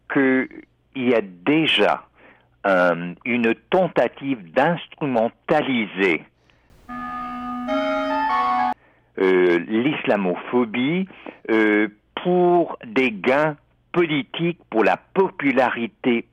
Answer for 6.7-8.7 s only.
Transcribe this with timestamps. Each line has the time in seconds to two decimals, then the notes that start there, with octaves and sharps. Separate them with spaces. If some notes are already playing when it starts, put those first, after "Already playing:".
6.89 B3
7.68 C#4 D#5
8.09 A5
8.29 B3 C#6
8.58 G#5